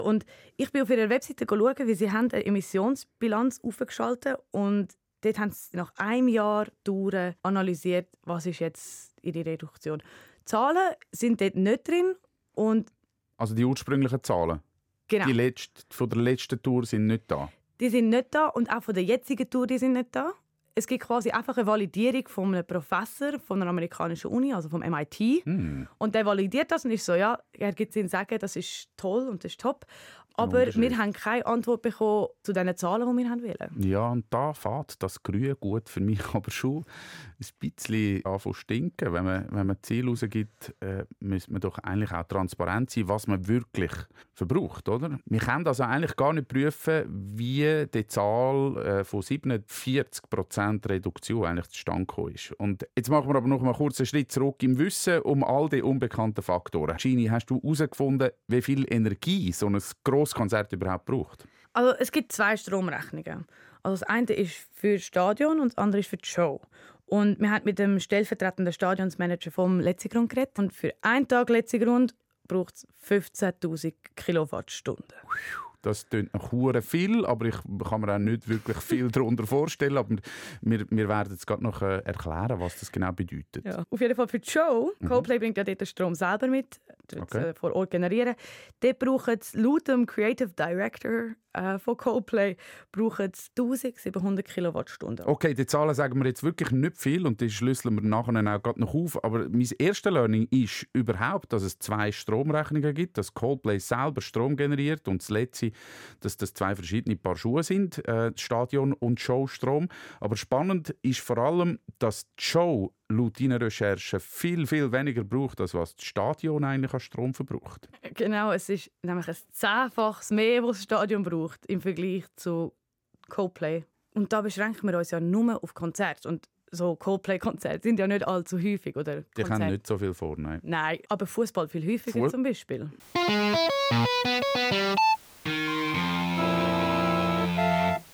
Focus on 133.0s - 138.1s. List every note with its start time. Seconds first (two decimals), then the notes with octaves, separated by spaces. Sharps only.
133.16 F4
133.28 G#3
133.53 E4
133.70 C#5
133.91 A#2
134.05 B4
134.25 B3
134.42 C#5
134.55 B3
134.72 G3
134.98 A5
135.46 D#3
135.67 C6
135.94 F2
136.38 A#2 E4 E6
137.57 E5 F5 A5